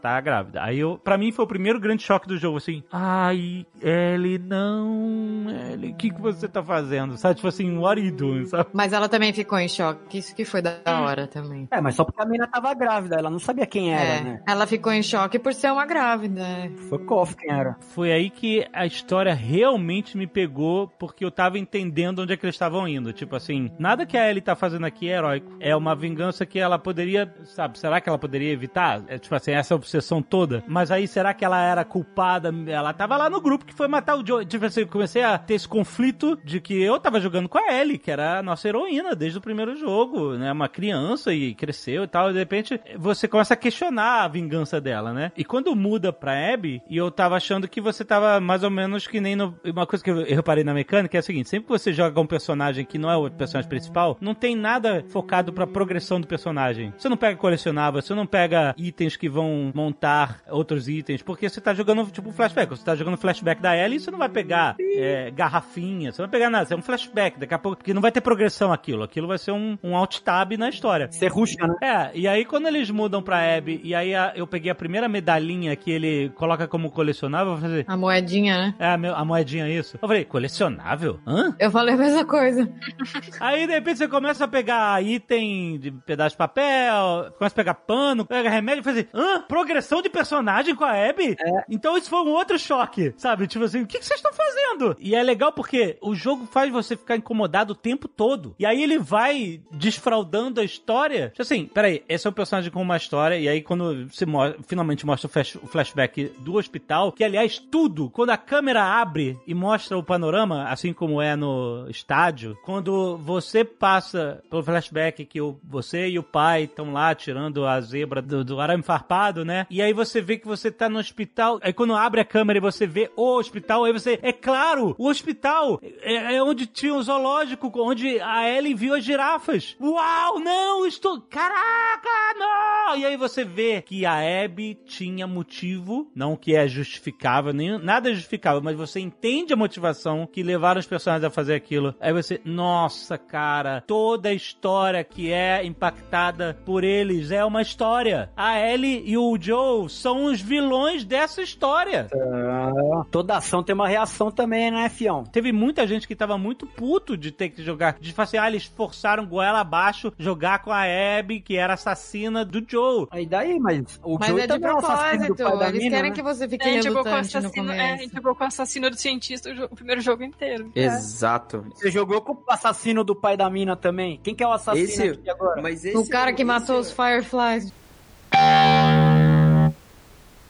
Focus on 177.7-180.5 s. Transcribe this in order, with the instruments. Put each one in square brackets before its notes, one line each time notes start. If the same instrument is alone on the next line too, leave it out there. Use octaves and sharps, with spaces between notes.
[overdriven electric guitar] D#2 G5